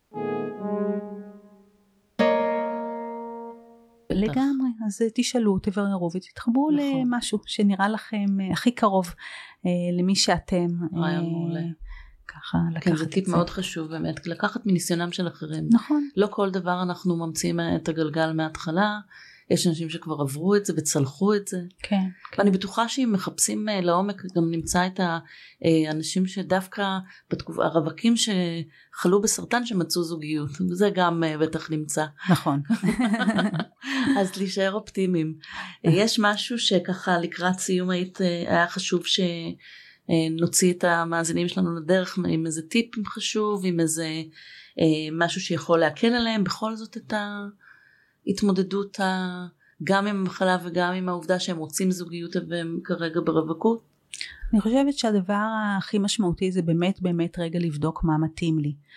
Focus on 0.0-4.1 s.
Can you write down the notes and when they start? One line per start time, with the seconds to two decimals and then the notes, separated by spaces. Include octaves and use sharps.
0.14 A#2 D#3 G#3 A3 B3 G#4
0.59 G3 G#3
2.19 A#3 C#5 D#5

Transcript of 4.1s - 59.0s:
לגמרי, אז תשאלו, תבררו ותתחברו נכון. למשהו שנראה לכם הכי קרוב למי שאתם. רעיון מעולה. ככה לקחת כן, זה טיפ מאוד חשוב באמת, לקחת מניסיונם של אחרים. נכון. לא כל דבר אנחנו ממציאים את הגלגל מההתחלה, יש אנשים שכבר עברו את זה וצלחו את זה. כן. כן. ואני בטוחה שאם מחפשים אה, לעומק גם נמצא את האנשים שדווקא בתקופה הרווקים שחלו בסרטן שמצאו זוגיות וזה גם אה, בטח נמצא. נכון. אז להישאר אופטימיים. יש משהו שככה לקראת סיום היית אה, היה חשוב שנוציא את המאזינים שלנו לדרך עם איזה טיפ חשוב עם איזה משהו שיכול להקל עליהם בכל זאת את ההתמודדות ה... גם עם המחלה וגם עם העובדה שהם רוצים זוגיות והם כרגע ברווקות? אני חושבת שהדבר הכי משמעותי זה באמת באמת רגע לבדוק מה מתאים לי.